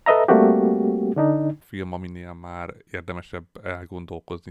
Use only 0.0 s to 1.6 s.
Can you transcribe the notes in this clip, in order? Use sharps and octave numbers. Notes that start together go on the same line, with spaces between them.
A4 B4 D#5 E5 A#5
G3 A3 A#3 C4 F#4 G4
D3 D4 D#4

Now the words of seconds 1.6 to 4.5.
film, aminél már érdemesebb elgondolkozni